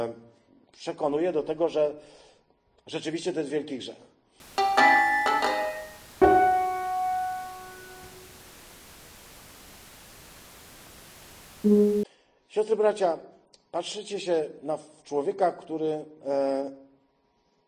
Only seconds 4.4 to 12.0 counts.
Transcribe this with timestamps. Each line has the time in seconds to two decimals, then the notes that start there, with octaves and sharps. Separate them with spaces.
4.58 G4
4.77 C#4 E4 G4 G#5 A6 B6
5.26 D4 A4
5.42 D#4 B4 C5 D#5
6.22 F#4 F#5
11.65 G#3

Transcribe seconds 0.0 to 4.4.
przekonuje do tego, że rzeczywiście to jest wielki grzech.